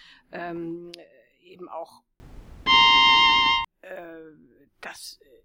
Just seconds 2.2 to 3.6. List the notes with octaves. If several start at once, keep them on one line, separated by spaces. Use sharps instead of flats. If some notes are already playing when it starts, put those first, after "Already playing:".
A#5 C6